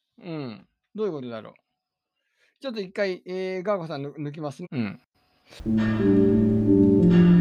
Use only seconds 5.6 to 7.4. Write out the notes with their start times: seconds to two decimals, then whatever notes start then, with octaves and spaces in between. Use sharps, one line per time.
5.65 A2
5.99 G3 D4
6.32 A2
6.66 G3 D4
6.99 F3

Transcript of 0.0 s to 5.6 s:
うん。どういうことだろう？ちょっと一回、えー、ガーコさんぬ抜きますね。うん。